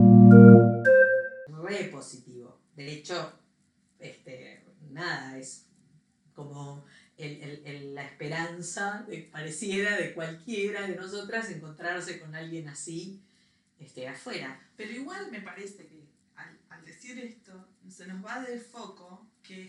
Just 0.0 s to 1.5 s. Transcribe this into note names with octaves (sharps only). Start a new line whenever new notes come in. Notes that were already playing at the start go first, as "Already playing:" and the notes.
Already playing: A#2 G3 A#3
A#4
C5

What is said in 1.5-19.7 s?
re positivo. De hecho, este, nada, es como el- el- el- la esperanza, de, pareciera, de cualquiera de nosotras encontrarse con alguien así este, afuera. Pero igual me parece que al, al decir esto, se nos va de foco que